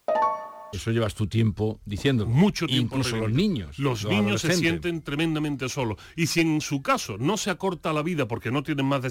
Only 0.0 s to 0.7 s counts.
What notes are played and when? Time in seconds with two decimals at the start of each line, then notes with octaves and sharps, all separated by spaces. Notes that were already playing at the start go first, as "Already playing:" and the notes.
0.08 D#5
0.15 A5
0.22 C#6